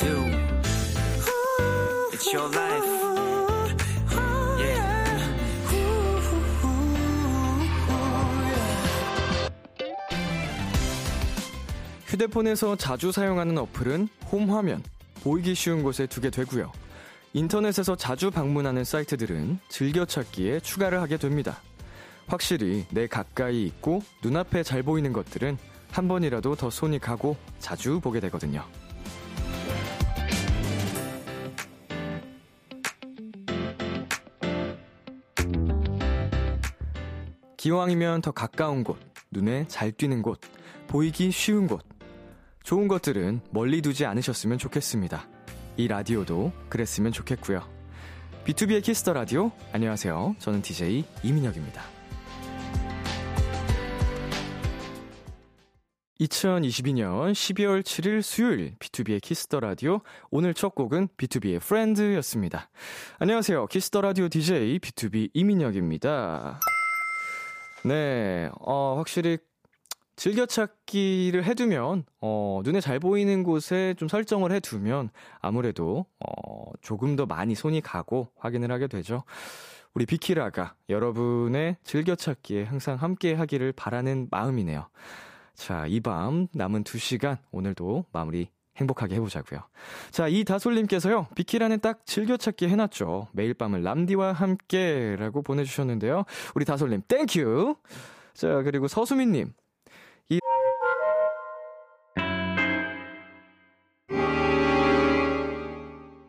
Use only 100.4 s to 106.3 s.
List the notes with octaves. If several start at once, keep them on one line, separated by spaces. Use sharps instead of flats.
C5 A#5
B4 A5 C6 F6
D#5 C6
F#2 E4
C#4 D#4 E4 G#4 C5
D#2 C#4 D4 G4 G#4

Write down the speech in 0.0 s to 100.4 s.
do. It's your life. Yeah. 휴대폰에서 자주 사용하는 어플은 홈 화면, 보이기 쉬운 곳에 두게 되고요. 인터넷에서 자주 방문하는 사이트들은 즐겨찾기에 추가를 하게 됩니다. 확실히 내 가까이 있고 눈앞에 잘 보이는 것들은 한 번이라도 더 손이 가고 자주 보게 되거든요. 기왕이면 더 가까운 곳, 눈에 잘 띄는 곳, 보이기 쉬운 곳. 좋은 것들은 멀리 두지 않으셨으면 좋겠습니다. 이 라디오도 그랬으면 좋겠고요. B2B의 키스터 라디오. 안녕하세요. 저는 DJ 이민혁입니다. 2022년 12월 7일 수요일 B2B의 키스터 라디오 오늘 첫 곡은 BTOB의 Friend였습니다. 안녕하세요. 키스터 라디오 DJ B2B 이민혁입니다. 네. 어 확실히 즐겨찾기를 해두면, 어, 눈에 잘 보이는 곳에 좀 설정을 해두면, 아무래도, 어, 조금 더 많이 손이 가고 확인을 하게 되죠. 우리 비키라가 여러분의 즐겨찾기에 항상 함께 하기를 바라는 마음이네요. 자, 이밤 남은 2시간 오늘도 마무리 행복하게 해보자고요. 자, 이 다솔님께서요, 비키라는 딱 즐겨찾기 해놨죠. 매일 밤을 람디와 함께라고 보내주셨는데요. 우리 다솔님, Thank you! 자, 그리고 서수민님, 이